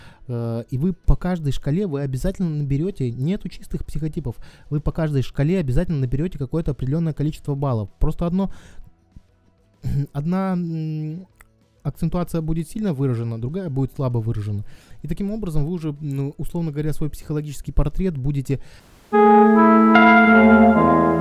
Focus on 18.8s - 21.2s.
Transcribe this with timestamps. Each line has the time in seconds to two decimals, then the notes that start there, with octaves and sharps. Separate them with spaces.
19.13 A3 G#4
19.56 E4
19.95 F5
20.27 D#2 A3
20.75 E2 G#3